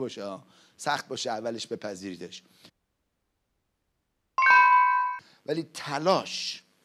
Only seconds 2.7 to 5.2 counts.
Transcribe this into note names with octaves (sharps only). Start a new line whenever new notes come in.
B5 C6 G6 C#7